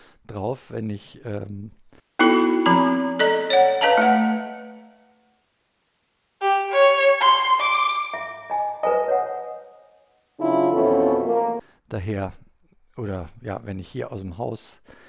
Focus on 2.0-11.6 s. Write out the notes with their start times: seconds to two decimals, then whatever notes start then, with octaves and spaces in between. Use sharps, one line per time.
2.19 B3 D#4 E4 F#4 A4
2.66 F3 C4 A#5 B5
3.19 A4 D5 D#5 A#5
3.50 C#5 F#5
3.81 B4 D#5 F5 A5 A#5
3.98 A3 F#5
6.42 G4
6.72 C#5
7.20 C6
7.60 D6
8.14 E5
8.50 D#5 G#5
8.83 B4 C5 D#5 G#5
9.08 C#5 F#5
10.39 C#3 F#3 D4 E4 F4
10.71 F2 B2 E3 C#4 F4 A4
11.25 A#3